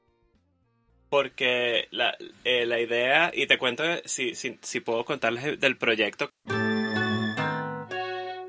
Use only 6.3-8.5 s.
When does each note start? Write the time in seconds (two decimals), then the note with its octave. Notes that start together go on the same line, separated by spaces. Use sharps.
6.50 A2 G4 A4 A6
6.96 F#4
7.37 D#3 B3 C4
7.91 F#4 C#5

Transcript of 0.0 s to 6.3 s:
Porque la, eh, la idea, y te cuento, si, si, si puedo contarles del proyecto,